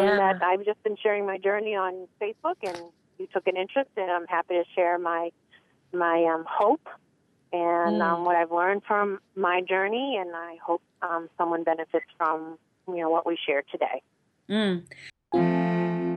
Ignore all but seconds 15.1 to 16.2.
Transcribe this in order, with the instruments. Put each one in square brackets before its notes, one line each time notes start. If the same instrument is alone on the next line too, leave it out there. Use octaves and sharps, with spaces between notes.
[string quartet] F3 A3 [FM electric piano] C4 F4 G#5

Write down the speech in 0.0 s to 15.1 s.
yeah. that I've just been sharing my journey on Facebook, and you took an interest, and I'm happy to share my my um, hope and um, mm. um, what I've learned from my journey, and I hope um, someone benefits from you know what we share today. Mm.